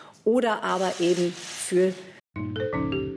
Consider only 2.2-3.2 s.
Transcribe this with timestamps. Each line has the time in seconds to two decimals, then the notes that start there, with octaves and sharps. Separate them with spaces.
2.36 G2 A#2 D#4
2.56 A4 C5
2.73 G1 C#2 A#2 F3 C#4 D#4
2.92 G4